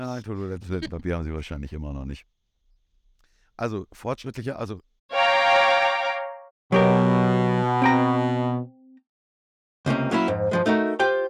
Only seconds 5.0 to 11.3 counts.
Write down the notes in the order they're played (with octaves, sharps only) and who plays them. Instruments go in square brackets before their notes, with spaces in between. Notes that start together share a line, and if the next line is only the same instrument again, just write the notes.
[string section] C#5 F5 G5 A#5 D6
[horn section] B2 [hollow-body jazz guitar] F#3 G4 A#4
[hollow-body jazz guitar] C4 G5 A#5
C#2 C3 A#3 C#4
F#3 A#3 C#4 E4
F2 G#2
G2 F3 G#3
A3 D#4 F#4 A#4
F4 G4 C5 G5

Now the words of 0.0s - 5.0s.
Nein, Toilettenpapier haben sie wahrscheinlich immer noch nicht. Also fortschrittlicher, also